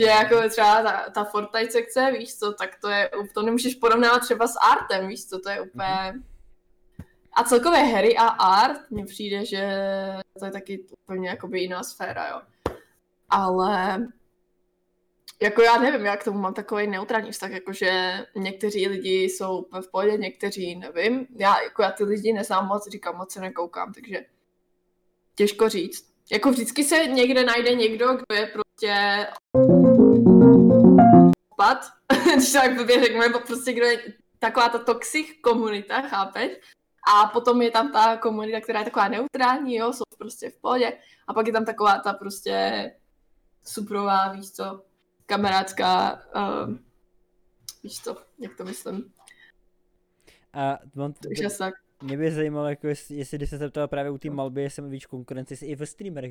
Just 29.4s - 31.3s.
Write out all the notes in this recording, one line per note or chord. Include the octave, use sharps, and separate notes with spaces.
C3 C5
F3 C4 C#5
A#2 C5
G#3 C4 A#4
A#2
F#3 A#3
C3 A#4
F#3 A#3
A#2 C5
F#3 C4
A#2 F5
F3 C4